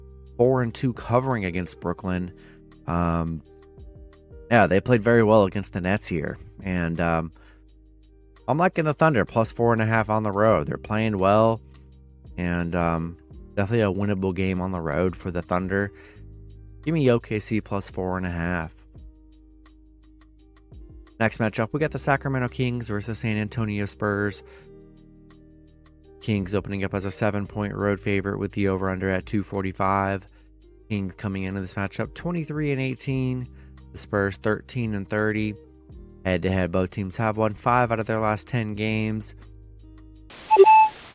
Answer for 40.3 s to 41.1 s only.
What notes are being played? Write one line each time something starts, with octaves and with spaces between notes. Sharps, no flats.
A5
G4
A5